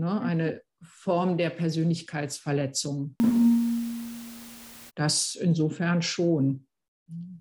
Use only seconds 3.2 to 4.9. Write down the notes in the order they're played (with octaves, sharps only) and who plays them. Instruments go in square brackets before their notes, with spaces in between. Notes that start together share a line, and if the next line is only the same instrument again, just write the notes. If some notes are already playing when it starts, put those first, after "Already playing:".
Already playing: [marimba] A#3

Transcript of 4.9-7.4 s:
Das insofern schon.